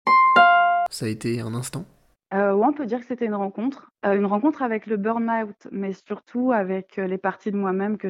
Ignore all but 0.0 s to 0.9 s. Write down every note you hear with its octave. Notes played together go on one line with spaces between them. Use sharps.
C6
F5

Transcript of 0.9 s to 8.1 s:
Ça a été un instant? Euh, on peut dire que c'était une rencontre. Euh, une rencontre avec le burn-out, mais surtout avec euh, les parties de moi-même que